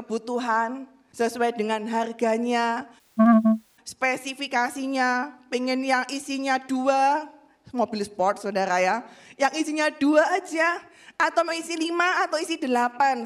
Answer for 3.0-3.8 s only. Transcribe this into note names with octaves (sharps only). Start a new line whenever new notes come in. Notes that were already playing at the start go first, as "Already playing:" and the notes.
A3
A#3
A3
A3